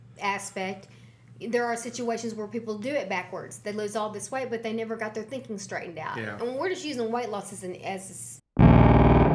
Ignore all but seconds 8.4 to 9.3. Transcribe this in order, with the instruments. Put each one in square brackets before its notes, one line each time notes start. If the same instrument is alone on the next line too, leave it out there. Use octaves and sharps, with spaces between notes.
[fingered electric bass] A#1 D#2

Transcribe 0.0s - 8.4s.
aspect there are situations where people do it backwards they lose all this weight but they never got their thinking straightened out Yeah. and we're just using weight loss as an as